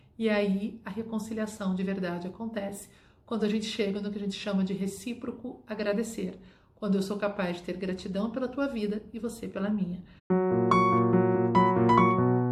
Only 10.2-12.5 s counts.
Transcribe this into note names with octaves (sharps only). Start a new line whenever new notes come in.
F#3
A#2
F#3 C#6
A#2
F#3
A#2
F#3 B5
A#2
B5
F#3 C#6
B2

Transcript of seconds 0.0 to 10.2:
E aí a reconciliação de verdade acontece quando a gente chega no que a gente chama de recíproco agradecer. Quando eu sou capaz de ter gratidão pela tua vida e você pela minha.